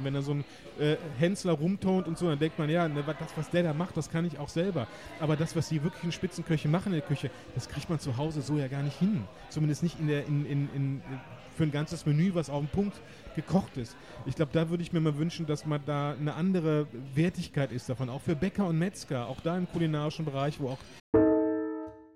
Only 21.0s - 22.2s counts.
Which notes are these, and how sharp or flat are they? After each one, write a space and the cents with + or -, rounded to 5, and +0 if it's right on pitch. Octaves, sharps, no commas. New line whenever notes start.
D#4 +25 A4 +0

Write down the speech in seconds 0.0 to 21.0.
Wenn da so ein äh, Hensler rumtont und so, dann denkt man, ja, ne, das, was der da macht, das kann ich auch selber. Aber das, was die wirklichen Spitzenköche machen in der Küche, das kriegt man zu Hause so ja gar nicht hin. Zumindest nicht in der, in, in, in, für ein ganzes Menü, was auf den Punkt gekocht ist. Ich glaube, da würde ich mir mal wünschen, dass man da eine andere Wertigkeit ist davon. Auch für Bäcker und Metzger, auch da im kulinarischen Bereich, wo auch